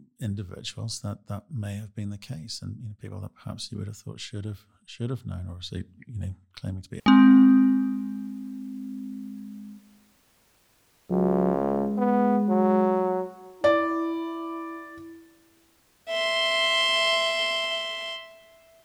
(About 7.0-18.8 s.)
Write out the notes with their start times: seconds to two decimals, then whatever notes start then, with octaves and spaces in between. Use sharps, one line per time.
7.06 G#3 C4
11.10 C#2 F#3
11.58 G#3
11.98 B3
12.49 F#3
13.64 E4 D5
16.09 E5 C6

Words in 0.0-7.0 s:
individuals that that may have been the case, and you know, people that perhaps you would have thought should have should have known, or say, you know, claiming to be